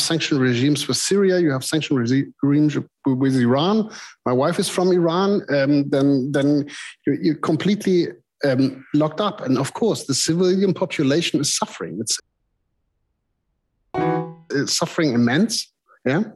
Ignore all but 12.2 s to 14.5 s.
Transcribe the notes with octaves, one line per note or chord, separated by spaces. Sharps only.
D#3 E3 F#4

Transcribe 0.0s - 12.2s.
sanction regimes with Syria. You have sanction regimes with Iran. My wife is from Iran. Um, then then you're, you're completely um, locked up, and of course, the civilian population is suffering. It's,